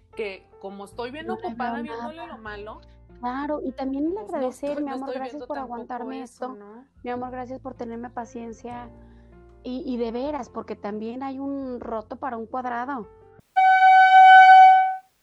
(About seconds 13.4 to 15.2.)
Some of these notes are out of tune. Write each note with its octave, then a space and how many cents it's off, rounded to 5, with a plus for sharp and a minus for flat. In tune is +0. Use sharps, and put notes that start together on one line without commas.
F#5 +35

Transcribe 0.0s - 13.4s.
que como estoy bien ocupada viéndole lo malo. Claro, y también el pues agradecer, mi amor, gracias por aguantarme esto. Mi amor, gracias por tenerme paciencia. Y, y de veras, porque también hay un roto para un cuadrado.